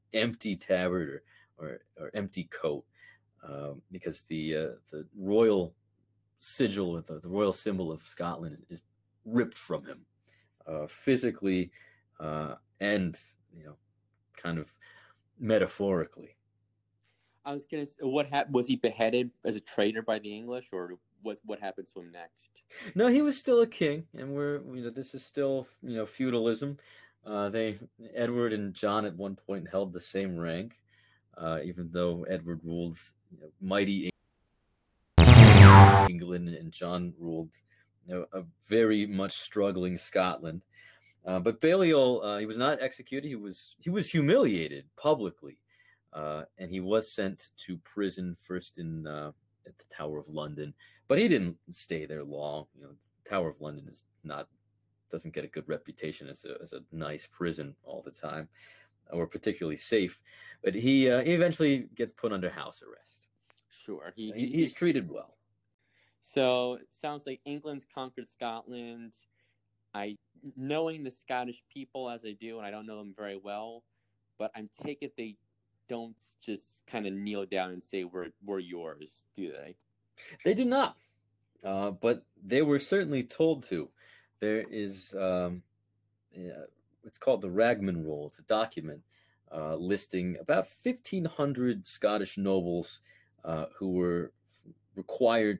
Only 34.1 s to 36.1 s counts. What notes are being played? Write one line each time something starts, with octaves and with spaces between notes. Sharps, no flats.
E2
B2
A2
G#2
G2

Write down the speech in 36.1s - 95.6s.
England and John ruled you know, a very much struggling Scotland. Uh, but Balliol, uh, he was not executed. He was he was humiliated publicly, uh, and he was sent to prison first in uh, at the Tower of London. But he didn't stay there long. You know, Tower of London is not doesn't get a good reputation as a as a nice prison all the time, or particularly safe. But he uh, he eventually gets put under house arrest. Sure, he, He, he's treated well. So it sounds like England's conquered Scotland. I knowing the Scottish people as I do, and I don't know them very well, but I'm taking they don't just kind of kneel down and say we're we're yours, do they? They do not, uh, but they were certainly told to. There is, um, yeah, it's called the Ragman Roll. It's a document uh, listing about 1,500 Scottish nobles uh, who were required